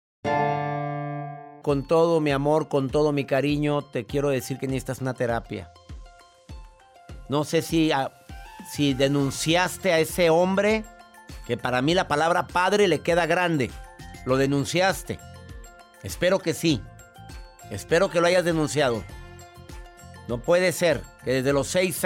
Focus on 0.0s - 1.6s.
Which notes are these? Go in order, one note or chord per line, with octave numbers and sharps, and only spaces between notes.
D3 F5 A5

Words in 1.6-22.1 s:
con todo mi amor, con todo mi cariño, te quiero decir que necesitas una terapia. No sé si, ah, si denunciaste a ese hombre, que para mí la palabra padre le queda grande. Lo denunciaste. Espero que sí. Espero que lo hayas denunciado. No puede ser que desde los seis